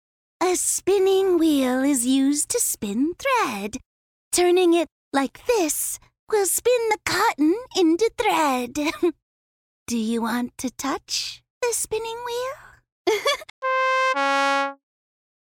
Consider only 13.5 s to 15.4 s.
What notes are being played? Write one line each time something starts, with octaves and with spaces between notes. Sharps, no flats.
C5
C#4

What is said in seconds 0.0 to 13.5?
a spinning wheel is used to spin thread. Turning it like this will spin the cotton into thread. Do you want to touch the spinning wheel?